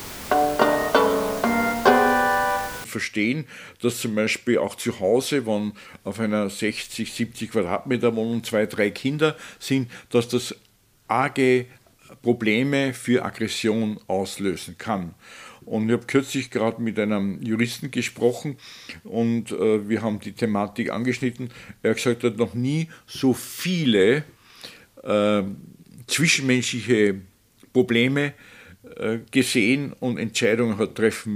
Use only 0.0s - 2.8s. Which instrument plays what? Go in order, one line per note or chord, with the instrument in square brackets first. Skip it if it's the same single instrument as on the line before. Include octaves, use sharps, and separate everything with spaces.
[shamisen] D3
[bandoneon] D3 A3 D#5 [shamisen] D4 A#4
[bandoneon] F#3 G#3 A3 [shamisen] C#4 A4 B4
[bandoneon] G2 A#4 F5 [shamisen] A#3
[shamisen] B3 G#4 C5 [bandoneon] B4 D5 G5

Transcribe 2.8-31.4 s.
verstehen, dass zum Beispiel auch zu Hause, wenn auf einer 60, 70 Quadratmeter Wohnung zwei, drei Kinder sind, dass das arge Probleme für Aggression auslösen kann. Und ich habe kürzlich gerade mit einem Juristen gesprochen und äh, wir haben die Thematik angeschnitten. Er hat gesagt, er hat noch nie so viele äh, zwischenmenschliche Probleme äh, gesehen und Entscheidungen hat treffen